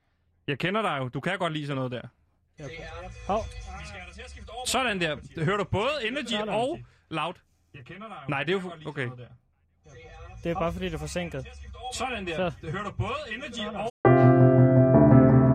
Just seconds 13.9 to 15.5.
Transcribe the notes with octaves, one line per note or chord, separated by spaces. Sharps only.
C3 F4 G4
C3
C3
C3
C3
D2
C3
C3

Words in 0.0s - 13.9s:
Jeg kender dig jo. Du kan godt lide sådan noget der. Hov, Sådan der. Hører du både Energy og Loud? Jeg kender dig jo. Nej, det er jo... Okay. Det er bare fordi, det er forsinket. Sådan der. Så. Hører du både Energy og...